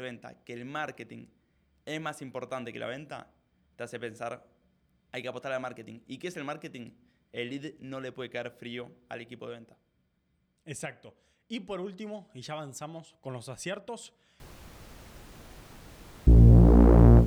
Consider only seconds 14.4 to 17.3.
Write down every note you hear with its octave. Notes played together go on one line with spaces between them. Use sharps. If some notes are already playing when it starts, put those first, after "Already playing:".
A#1